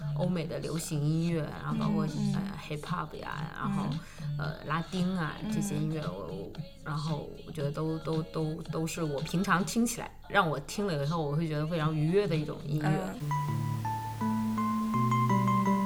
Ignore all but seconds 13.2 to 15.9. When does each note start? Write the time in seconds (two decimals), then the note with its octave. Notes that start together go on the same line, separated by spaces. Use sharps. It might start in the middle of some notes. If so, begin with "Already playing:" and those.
Already playing: D3
13.31 B5
13.48 A2 B5
13.85 A2 A5
14.21 A3 B5
14.57 A3 C6
14.94 B2 C6
15.11 C6
15.29 G3 B5
15.48 C6
15.66 G3 B5